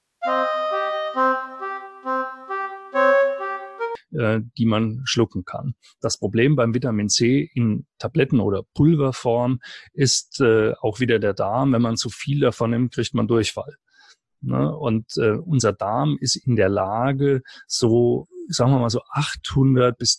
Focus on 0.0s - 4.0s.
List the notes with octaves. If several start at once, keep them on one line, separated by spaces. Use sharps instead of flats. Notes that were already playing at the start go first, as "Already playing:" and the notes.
F5
C4 D#5
G4
C4
G4
C4
G4
C4 C#5
G4
A#4